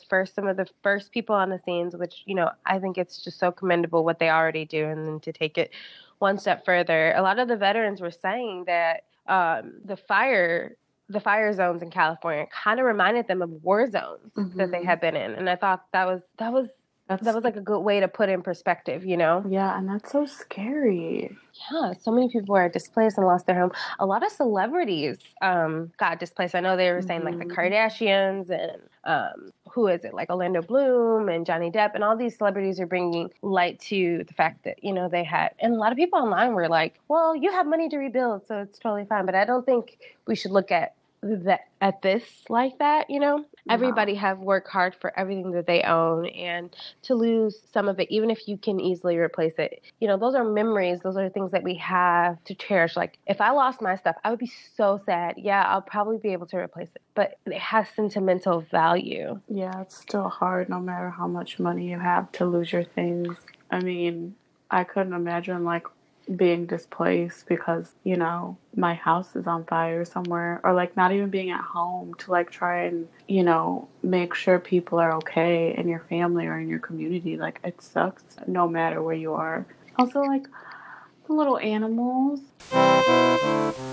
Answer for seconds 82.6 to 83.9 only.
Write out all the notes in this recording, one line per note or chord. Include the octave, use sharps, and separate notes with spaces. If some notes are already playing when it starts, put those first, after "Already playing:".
C3 E3 G3 C4 E4 C5
B2 B3 E4
D3 A3 E4
C3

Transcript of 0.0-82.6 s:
First, some of the first people on the scenes, which you know, I think it's just so commendable what they already do, and then to take it one step further. A lot of the veterans were saying that um, the fire. The fire zones in California kind of reminded them of war zones that they had been in, and I thought that was that was That's that was like a good way to put in perspective, you know. yeah, and that's so scary. Yeah, so many people were displaced and lost their home. A lot of celebrities um, got displaced. I know they were saying like the Kardashians and um, who is it, like Orlando Bloom and Johnny Depp, and all these celebrities are bringing light to the fact that you know they had. And a lot of people online were like, "Well, you have money to rebuild, so it's totally fine." But I don't think we should look at that at this like that. You know, everybody have worked hard for everything that they own, and to lose some of it, even if you can easily replace it, you know, those are memories. Those are things that we have to cherish. Like if I lost my stuff, I would be so sad. Yeah, I'll probably be able to replace it, but it has sentimental value. Yeah, it's still hard no matter how much money you have to lose your things. I mean, I couldn't imagine like being displaced because, you know, my house is on fire somewhere or like not even being at home to like try and, you know, make sure people are okay in your family or in your community. Like it sucks no matter where you are. Also like the little animals.